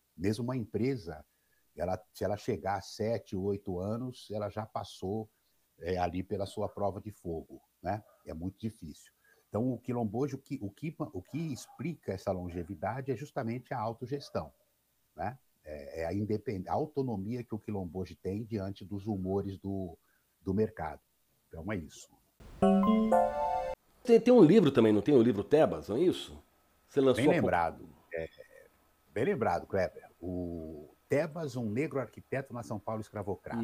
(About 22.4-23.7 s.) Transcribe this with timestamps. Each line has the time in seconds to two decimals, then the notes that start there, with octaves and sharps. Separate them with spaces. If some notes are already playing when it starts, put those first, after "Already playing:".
22.62 G3 C#5 E5 F#5
22.83 A3 C6
23.12 C5 D5 F5 F#5 A5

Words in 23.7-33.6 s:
Tem, tem um livro também, não tem o livro Tebas, não é isso? Você lançou bem lembrado. É, bem lembrado, Kleber. O Tebas, um negro arquiteto na São Paulo escravocrata.